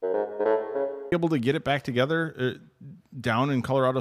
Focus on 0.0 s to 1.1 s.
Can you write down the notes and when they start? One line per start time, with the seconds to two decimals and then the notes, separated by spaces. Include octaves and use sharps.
0.02 F#2
0.14 G#2
0.39 G#2
0.45 A2
0.75 C#3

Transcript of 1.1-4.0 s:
able to get it back together uh, down in Colorado